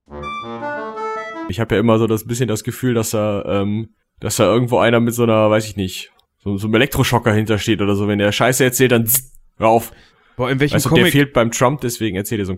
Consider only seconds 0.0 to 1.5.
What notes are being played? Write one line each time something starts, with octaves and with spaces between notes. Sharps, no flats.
D2
D6
A#2
D4
A3
A4
E5
E4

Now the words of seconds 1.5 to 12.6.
Ich habe ja immer so das bisschen das Gefühl, dass er, ähm, dass da irgendwo einer mit so einer, weiß ich nicht, so, so einem Elektroschocker hintersteht oder so. Wenn der Scheiße erzählt, dann zzz, hör auf. boah, in welchem Weißt du, der Comic, fehlt beim Trump, deswegen erzählt er so einen